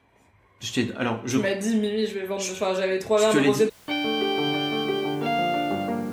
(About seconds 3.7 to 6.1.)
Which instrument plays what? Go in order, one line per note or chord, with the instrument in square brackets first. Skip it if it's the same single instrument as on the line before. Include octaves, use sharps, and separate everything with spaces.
[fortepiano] D4 [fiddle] G5
[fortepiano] A3
G4
D3
D4
A3
G4
D3
[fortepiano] A#3 [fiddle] F5
[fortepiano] F3
D4
G2
A#3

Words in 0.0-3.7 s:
Je t'ai alors je Tu m'as dit Mimi, je vais vendre. Enfin, j'avais trois je verres te de l'ai rosé dit.